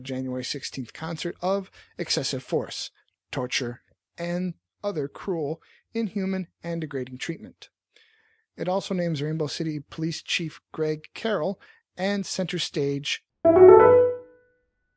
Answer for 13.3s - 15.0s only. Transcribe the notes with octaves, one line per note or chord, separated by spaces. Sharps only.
E4
F#4
A4
B4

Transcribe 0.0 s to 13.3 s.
January 16th concert of excessive force, torture, and other cruel, inhuman, and degrading treatment. It also names Rainbow City Police Chief Greg Carroll and Center Stage,